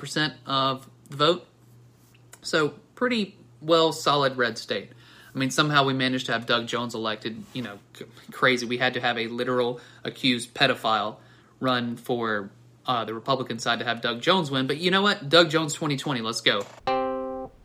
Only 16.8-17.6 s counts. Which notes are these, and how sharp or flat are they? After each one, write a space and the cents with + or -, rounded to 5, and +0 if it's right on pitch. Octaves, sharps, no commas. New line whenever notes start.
C4 +0 G4 +0